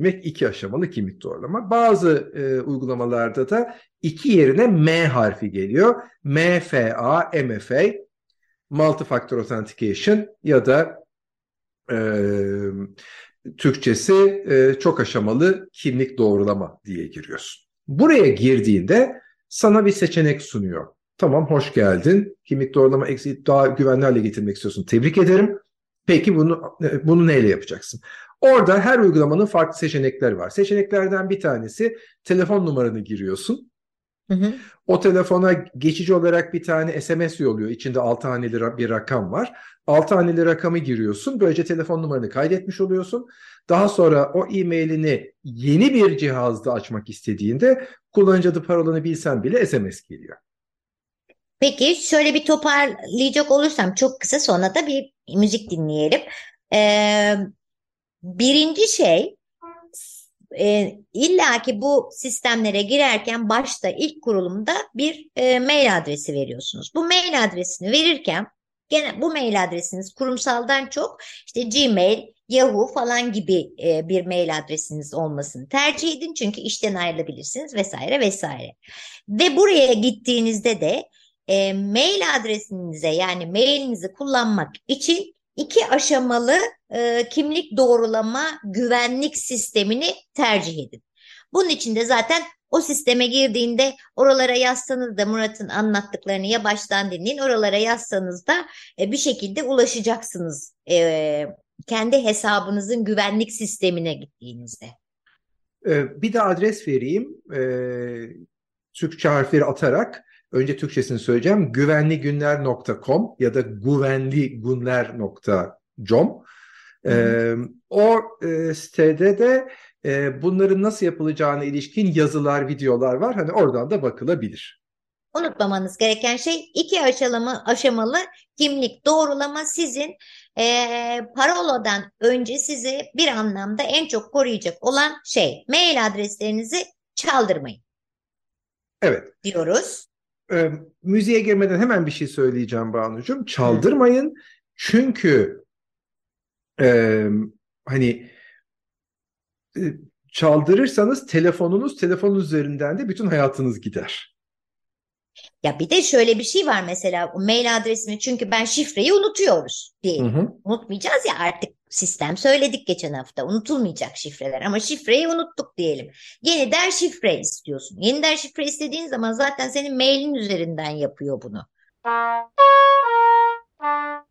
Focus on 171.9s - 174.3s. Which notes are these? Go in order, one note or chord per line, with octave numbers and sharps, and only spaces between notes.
A#3
C#5
A#4
D4